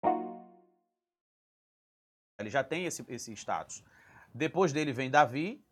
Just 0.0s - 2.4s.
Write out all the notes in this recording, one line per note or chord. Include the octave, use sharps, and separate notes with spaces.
F#3 A#3 D#4 F4 F#4